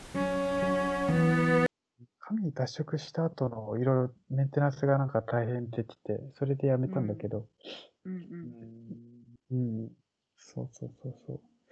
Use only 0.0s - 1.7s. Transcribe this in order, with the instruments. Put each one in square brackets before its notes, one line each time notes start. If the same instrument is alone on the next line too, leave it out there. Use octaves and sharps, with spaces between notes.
[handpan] F#3 [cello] C#4
[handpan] F#3
[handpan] E3 [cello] B3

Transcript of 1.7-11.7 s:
髪脱色した後のいろいろメンテナンスがなんか大変って言ってて、それでやめたんだけど、うんう。うんんうん。そうそうそうそう。